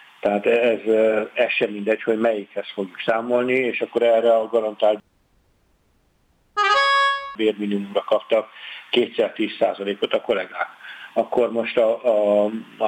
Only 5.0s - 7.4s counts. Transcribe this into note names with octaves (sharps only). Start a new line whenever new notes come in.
G#4
G4
G#4
C#5